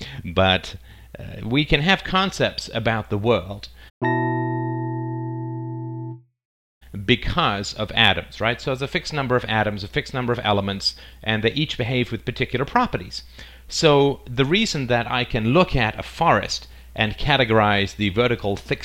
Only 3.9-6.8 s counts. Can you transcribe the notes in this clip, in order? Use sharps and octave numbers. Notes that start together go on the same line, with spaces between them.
B2 E4 A5 A#6